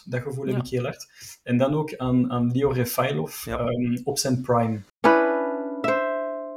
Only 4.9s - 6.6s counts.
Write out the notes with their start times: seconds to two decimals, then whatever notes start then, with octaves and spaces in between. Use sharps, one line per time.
5.04 C#4 D4 E4 B4
5.84 C5 E5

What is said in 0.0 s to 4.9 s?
Dat gevoel heb ik heel hard. En dan ook aan, aan Leo Refailov ehm, op zijn prime.